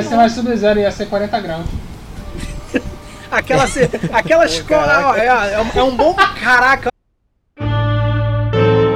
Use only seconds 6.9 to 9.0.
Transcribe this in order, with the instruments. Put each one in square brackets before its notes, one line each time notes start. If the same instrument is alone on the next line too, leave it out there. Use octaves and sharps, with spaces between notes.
[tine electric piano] G#1 C#2 A2 [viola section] D4
[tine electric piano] A2 E3 F#3 [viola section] C4 D#4 [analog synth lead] A4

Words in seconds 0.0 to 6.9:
ser mais Sub-Zero, ia ser 40 graus. Aquela, aquela escola. ó, É, é um- é um bom. Caraca,